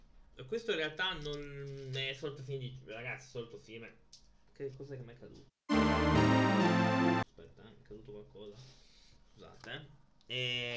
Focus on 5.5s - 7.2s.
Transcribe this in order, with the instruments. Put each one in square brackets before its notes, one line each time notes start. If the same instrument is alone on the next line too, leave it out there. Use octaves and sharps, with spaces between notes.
[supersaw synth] D#2 D#3 A3 D4 C6
A2 G3 C4 D#4 A#5
A2 F3 C4 A5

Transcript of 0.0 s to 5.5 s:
Questo in realtà non è solito film di... Ragazzi, solito film... Che cosa che mi è caduto?